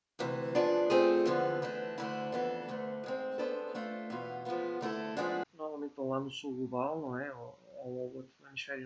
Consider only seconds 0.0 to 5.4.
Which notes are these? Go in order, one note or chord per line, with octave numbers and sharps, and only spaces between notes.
D2 C3 E3
F3 B3 D4 G#4 D5
A3 C4 F4 G#4
E2 D3 F3 B3
E3 A3 D4
D2 D3 A3 E4
F2 E3 B3 D4 A4
D2 D3 A3
G#2 G#3 C4
G#3 B3 D4 A4 C5
A3 D4 F4
E2 B2 B3 F4
F3 G#3 B3 F4
D3 A3 C4 E4 A4
F3 G#3 B3 D4 G#4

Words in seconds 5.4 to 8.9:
normalmente estão lá no sul global, não é? Ou, ou outro hemisfério